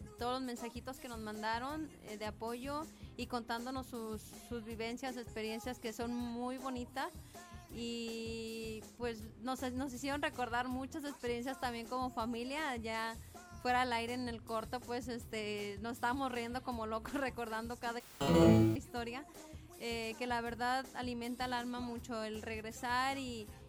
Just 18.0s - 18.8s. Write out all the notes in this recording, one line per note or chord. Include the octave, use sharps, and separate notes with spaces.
C#3
E2
E3
A2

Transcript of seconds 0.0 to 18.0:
todos los mensajitos que nos mandaron eh, de apoyo y contándonos sus, vivencias, experiencias que son muy bonitas. Y pues nos, nos hicieron recordar muchas experiencias también como familia, ya fuera al aire en el corto, pues este nos estábamos riendo como locos recordando cada